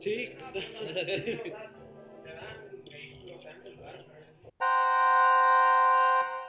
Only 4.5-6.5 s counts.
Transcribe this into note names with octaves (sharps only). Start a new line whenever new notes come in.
C5 F#5 G5 A#5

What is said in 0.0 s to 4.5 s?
Sí,